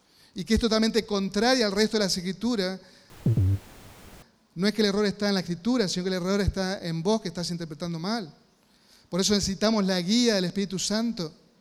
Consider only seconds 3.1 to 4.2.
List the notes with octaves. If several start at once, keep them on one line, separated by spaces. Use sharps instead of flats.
A2
F#2
G2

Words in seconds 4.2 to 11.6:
no es que el error está en la escritura, sino que el error está en vos que estás interpretando mal. Por eso necesitamos la guía del Espíritu Santo,